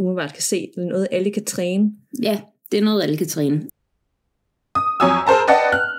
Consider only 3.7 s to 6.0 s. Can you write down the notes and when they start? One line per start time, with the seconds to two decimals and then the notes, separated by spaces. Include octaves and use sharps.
4.75 D#6
5.00 F2 F#3 C#5 G#5 D#6 E6
5.26 G#4 A#4 C5 A5 A#5
5.48 B4 D5 D#5 F#5 G5 A5
5.72 F6 F#6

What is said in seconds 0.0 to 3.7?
umiddelbart kan se, eller noget, alle kan træne? Ja, det er noget, alle kan træne.